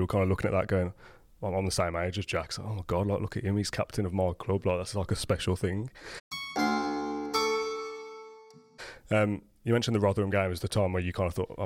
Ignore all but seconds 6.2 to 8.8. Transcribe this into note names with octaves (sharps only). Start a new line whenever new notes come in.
C#6
D2 C6
A4 C#6 D6